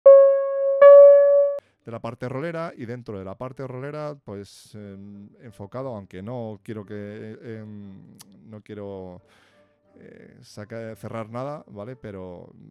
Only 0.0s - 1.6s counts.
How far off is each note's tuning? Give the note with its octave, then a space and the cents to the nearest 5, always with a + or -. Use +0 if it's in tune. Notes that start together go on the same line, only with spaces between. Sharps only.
C#5 -15
C#5 +40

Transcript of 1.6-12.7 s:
la parte rolera y dentro de la parte rolera, pues em, enfocado, aunque no quiero que em, no quiero eh, cerrar nada, ¿vale? Pero